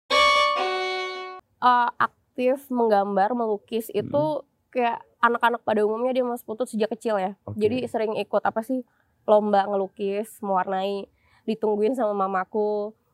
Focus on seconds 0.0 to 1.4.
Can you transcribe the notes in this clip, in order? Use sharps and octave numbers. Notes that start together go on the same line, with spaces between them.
D5 C#6
F#4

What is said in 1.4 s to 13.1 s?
uh, aktif menggambar, melukis itu hmm. kayak anak-anak pada umumnya dia Mas Putut sejak kecil ya. Okay. Jadi sering ikut apa sih lomba ngelukis, mewarnai, ditungguin sama mamaku.